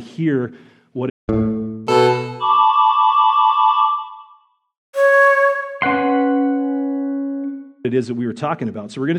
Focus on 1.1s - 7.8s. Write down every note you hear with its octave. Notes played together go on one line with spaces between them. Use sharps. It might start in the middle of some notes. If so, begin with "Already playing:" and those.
A2
B2 A4
A5 B5 C#6 D6
C#5
C#4 B4 F#5 C6